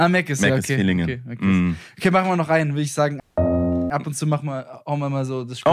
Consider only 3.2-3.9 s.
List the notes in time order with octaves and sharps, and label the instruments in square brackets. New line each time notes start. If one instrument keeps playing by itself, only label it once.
[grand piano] F2 D#5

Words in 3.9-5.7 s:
Ab und zu machen wir, hauen wir mal so das Spiel.